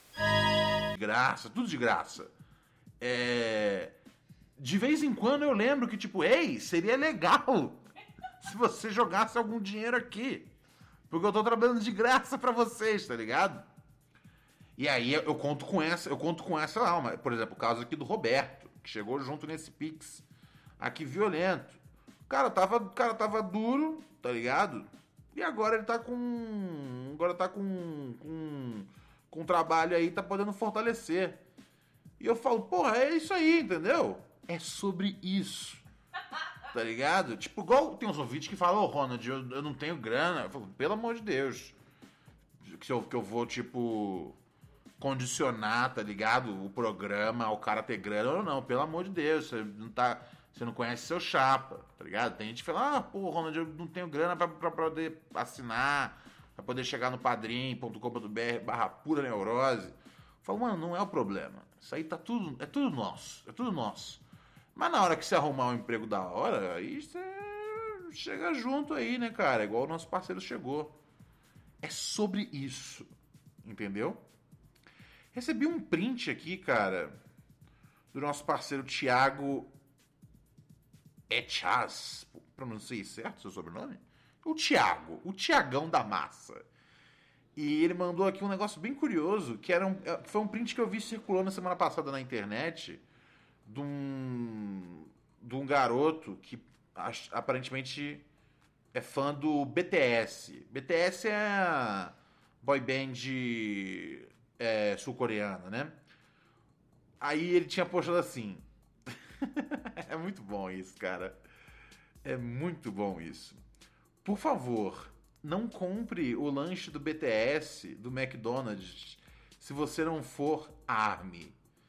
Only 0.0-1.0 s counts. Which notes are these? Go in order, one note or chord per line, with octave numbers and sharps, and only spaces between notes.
G#1 D#5 A#5 B5 G#6